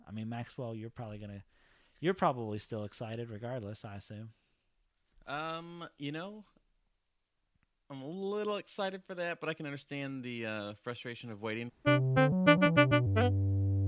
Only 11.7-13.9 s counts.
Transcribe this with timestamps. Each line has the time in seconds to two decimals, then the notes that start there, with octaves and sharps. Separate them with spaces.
11.86 C3 D4
12.16 D3 C4
12.32 F#3
12.46 E3 D4
12.57 F#3 D4
12.66 E3
12.77 C3 D4
12.91 B2 D4
13.06 G2
13.16 A3
13.21 B3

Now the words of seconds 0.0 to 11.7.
I mean, Maxwell, you're probably gonna you're probably still excited regardless, I assume. Um, you know, I'm a little excited for that, but I can understand the uh, frustration of waiting